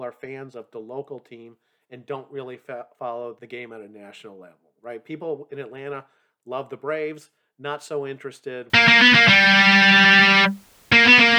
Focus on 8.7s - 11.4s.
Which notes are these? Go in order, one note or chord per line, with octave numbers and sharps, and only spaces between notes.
A#3
A#3
B3
A#3
G3
A#3
B3
A#3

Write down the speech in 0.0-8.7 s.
are fans of the local team and don't really fa- follow the game at a national level, right? People in Atlanta love the Braves, not so interested